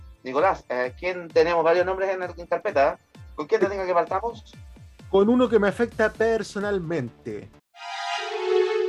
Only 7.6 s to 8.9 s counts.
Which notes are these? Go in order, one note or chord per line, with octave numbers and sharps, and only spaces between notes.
F5 G5 G#5 A#5 B5 D#6
F#4 G#4 A4